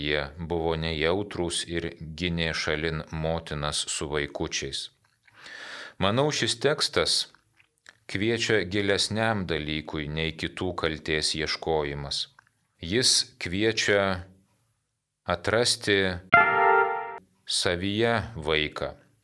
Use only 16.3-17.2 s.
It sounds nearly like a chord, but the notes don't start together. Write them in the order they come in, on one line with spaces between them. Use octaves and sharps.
F5 A4 G4 A#4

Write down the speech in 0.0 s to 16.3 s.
jie buvo nejautrus ir gynė šalin motinas su vaikučiais. Manau, šis tekstas kviečia gilesniam dalykui nei kitų kalties ieškojimas. Jis kviečia atrasti